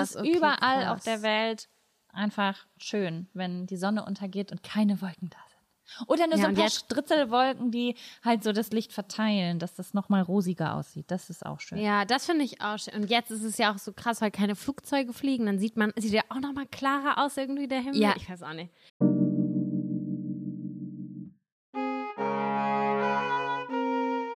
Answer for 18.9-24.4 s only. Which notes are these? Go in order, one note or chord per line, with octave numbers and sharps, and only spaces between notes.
C#3 F#3 G3 A#3 D4 D#4
C4 G#4
C#3 G#3 A#4
G#4
B4
C4 A#4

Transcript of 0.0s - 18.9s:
es ist okay, überall krass. auf der Welt einfach schön, wenn die Sonne untergeht und keine Wolken da sind. Oder nur ja, so ein paar Stritzelwolken, die halt so das Licht verteilen, dass das nochmal rosiger aussieht. Das ist auch schön. Ja, das finde ich auch schön. Und jetzt ist es ja auch so krass, weil keine Flugzeuge fliegen. Dann sieht man, sieht ja auch nochmal klarer aus irgendwie der Himmel. Ja. Ich weiß auch nicht.